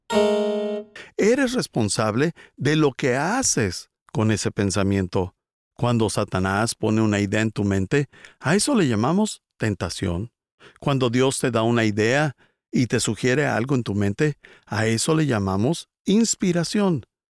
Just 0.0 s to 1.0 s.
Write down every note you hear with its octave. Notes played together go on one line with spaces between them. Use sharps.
G#3 A3 A#4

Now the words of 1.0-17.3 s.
Eres responsable de lo que haces con ese pensamiento. Cuando Satanás pone una idea en tu mente, a eso le llamamos tentación. Cuando Dios te da una idea, y te sugiere algo en tu mente, a eso le llamamos inspiración,